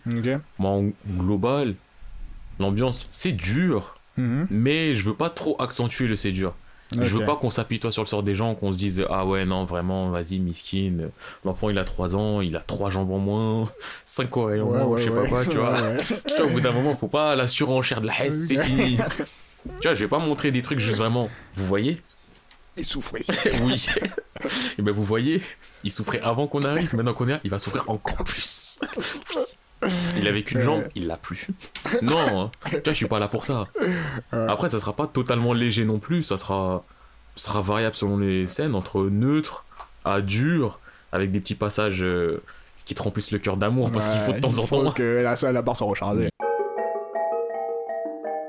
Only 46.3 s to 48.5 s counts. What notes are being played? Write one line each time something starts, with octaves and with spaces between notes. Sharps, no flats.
A#4 C#5 G#5
G#4
B4 E5 G#5
G#4
B4 E5 G#5
A#4
E5 G5
A#4
E5 G5
D#4
A#4 D#5 G5